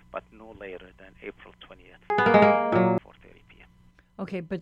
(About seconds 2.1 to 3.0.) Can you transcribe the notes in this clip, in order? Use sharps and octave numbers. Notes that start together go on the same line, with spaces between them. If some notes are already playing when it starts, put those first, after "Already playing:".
Already playing: G#4
B3
A#3
G#3
A#3
A#2 F#3